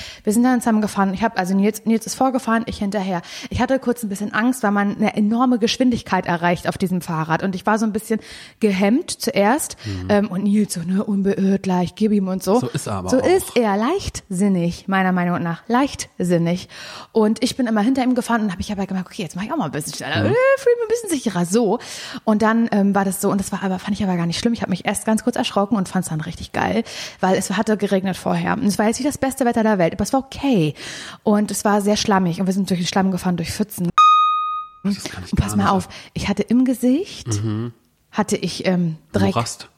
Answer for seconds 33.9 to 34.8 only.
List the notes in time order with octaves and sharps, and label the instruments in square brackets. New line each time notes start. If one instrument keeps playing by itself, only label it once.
[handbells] D#6